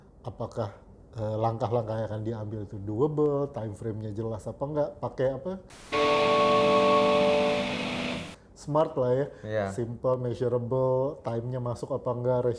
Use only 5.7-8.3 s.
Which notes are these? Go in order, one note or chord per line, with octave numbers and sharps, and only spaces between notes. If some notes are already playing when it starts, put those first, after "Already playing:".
E2 G2 D3 C#6